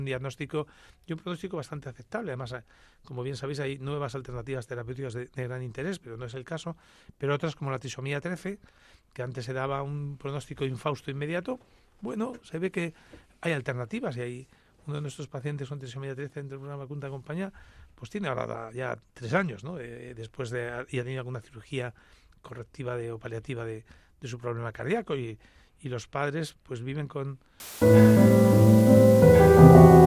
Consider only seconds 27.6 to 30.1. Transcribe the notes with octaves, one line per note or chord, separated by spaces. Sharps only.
A2 B4
G3 C4
A2
G3 C4
E2 B4
G4
C3 E3 B3
F#4